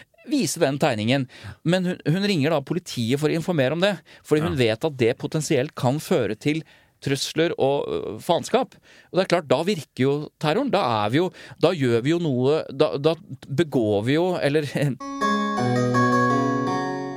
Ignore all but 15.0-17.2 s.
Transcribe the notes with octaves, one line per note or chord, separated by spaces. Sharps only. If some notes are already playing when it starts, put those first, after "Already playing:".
Already playing: C#4
G#3 C#5
B2 F#5
D#5
B2 C#5
C#5
C#3
F#3